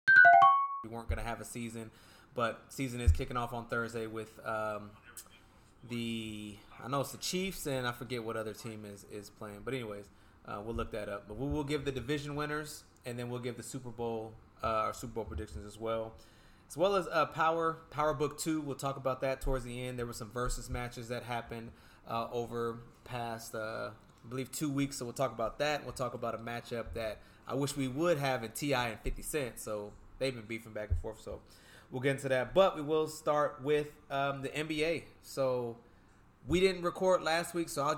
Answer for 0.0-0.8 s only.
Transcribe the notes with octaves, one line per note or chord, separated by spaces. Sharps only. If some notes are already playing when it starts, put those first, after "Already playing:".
G6
F#6
F5
G5
C#6